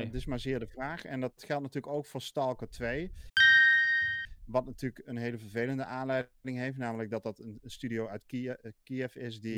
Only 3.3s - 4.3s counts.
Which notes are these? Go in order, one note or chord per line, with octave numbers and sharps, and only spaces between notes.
G6 A#6